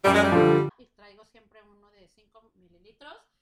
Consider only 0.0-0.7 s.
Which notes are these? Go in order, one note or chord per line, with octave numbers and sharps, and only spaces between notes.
F#2 G3
G#3
G3
D3 F3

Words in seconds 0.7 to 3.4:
y traigo siempre uno de 5 mililitros